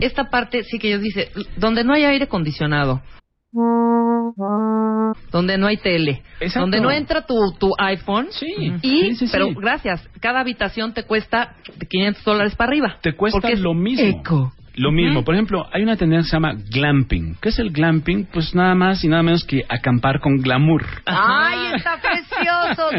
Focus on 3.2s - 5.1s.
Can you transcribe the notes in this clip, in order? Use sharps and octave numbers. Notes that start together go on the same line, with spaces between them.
A#3
G3
G#3
A3